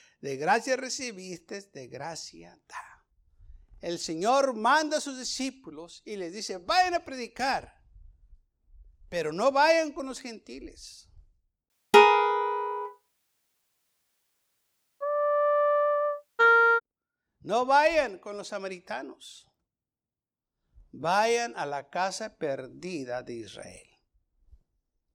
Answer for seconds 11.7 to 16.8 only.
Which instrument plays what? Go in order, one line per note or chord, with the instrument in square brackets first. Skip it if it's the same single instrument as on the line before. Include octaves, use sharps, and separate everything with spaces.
[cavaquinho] G#4 A#4 B4
[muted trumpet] D5
[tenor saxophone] A#4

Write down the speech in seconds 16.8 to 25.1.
No vayan con los samaritanos. Vayan a la casa perdida de Israel.